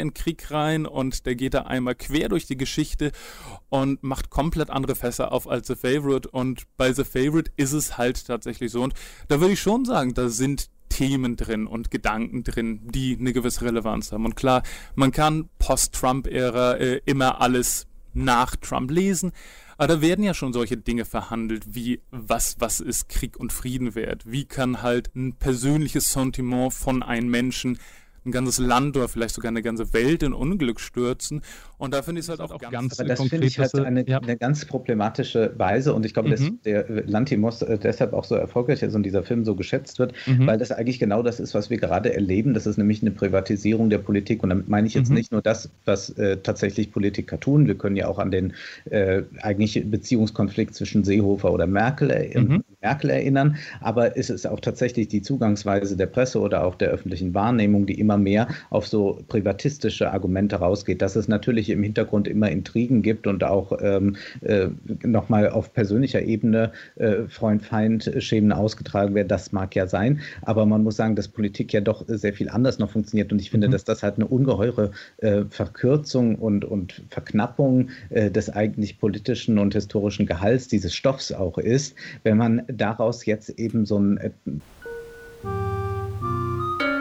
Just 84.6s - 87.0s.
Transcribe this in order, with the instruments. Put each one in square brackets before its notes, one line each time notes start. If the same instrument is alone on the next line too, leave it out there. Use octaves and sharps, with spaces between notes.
[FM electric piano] A#4 F#6
[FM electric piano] F2 G#2 [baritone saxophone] G4
[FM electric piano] F#2 B2 [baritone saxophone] F4 [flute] D6
[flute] D#6
[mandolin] C#4 [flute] D5 [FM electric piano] F#6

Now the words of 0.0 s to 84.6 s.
in den Krieg rein und der geht da einmal quer durch die Geschichte und macht komplett andere Fässer auf als The Favorite. Und bei The Favorite ist es halt tatsächlich so. Und da würde ich schon sagen, da sind Themen drin und Gedanken drin, die eine gewisse Relevanz haben. Und klar, man kann Post-Trump-Ära äh, immer alles nach Trump lesen. Aber da werden ja schon solche Dinge verhandelt, wie was, was ist Krieg und Frieden wert? Wie kann halt ein persönliches Sentiment von einem Menschen ein ganzes Land oder vielleicht sogar eine ganze Welt in Unglück stürzen. Und da finde ich es halt auch, auch ganz Aber das finde ich halt eine, ja. eine, ganz problematische Weise und ich glaube, mhm. dass der Lantimos äh, deshalb auch so erfolgreich ist und dieser Film so geschätzt wird, mhm. weil das eigentlich genau das ist, was wir gerade erleben. Das ist nämlich eine Privatisierung der Politik und damit meine ich jetzt mhm. nicht nur das, was äh, tatsächlich Politiker tun. Wir können ja auch an den äh, eigentlich Beziehungskonflikt zwischen Seehofer oder Merkel, äh, mhm. Merkel erinnern, aber es ist auch tatsächlich die Zugangsweise der Presse oder auch der öffentlichen Wahrnehmung, die immer mehr auf so privatistische Argumente rausgeht, dass es natürlich im Hintergrund immer Intrigen gibt und auch ähm, äh, nochmal auf persönlicher Ebene äh, Freund-Feind-Schemen ausgetragen werden. Das mag ja sein, aber man muss sagen, dass Politik ja doch sehr viel anders noch funktioniert und ich finde, mhm. dass das halt eine ungeheure äh, Verkürzung und, und Verknappung äh, des eigentlich politischen und historischen Gehalts dieses Stoffs auch ist, wenn man daraus jetzt eben so einen, äh,